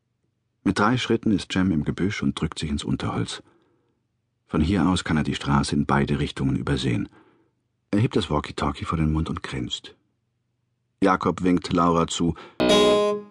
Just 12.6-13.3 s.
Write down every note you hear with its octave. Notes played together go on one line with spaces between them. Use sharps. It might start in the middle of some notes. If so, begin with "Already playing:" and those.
Already playing: B1
G#3